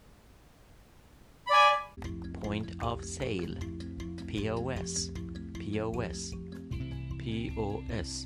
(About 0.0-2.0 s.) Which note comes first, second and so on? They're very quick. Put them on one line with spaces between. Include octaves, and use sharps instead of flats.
B5 D5 G#5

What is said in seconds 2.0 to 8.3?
Point of sale. POS POS POS